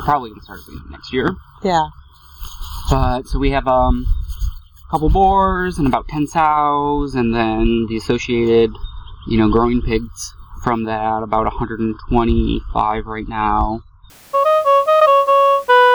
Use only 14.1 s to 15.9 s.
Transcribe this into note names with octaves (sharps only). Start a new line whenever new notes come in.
C#5
D#5
C#5
D#5
D#5
C#5
C#5
B4